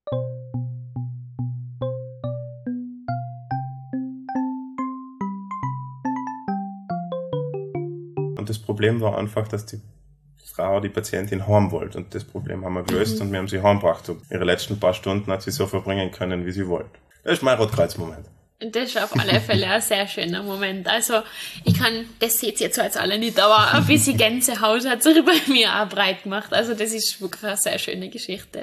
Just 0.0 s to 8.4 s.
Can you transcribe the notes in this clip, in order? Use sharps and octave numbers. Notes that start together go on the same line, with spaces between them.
D5
B2 C5
B2
B2
B2
B2 C5
B2 D5
B3
B2 F5
C3 G5
C4
G5
C4 A5
C4 C6
G3 B5
C6
C3 B5
C4 A5
B5
A5
G3 G5
F3 F5
C5
D3 B4
G4
D3 F4
D3 G4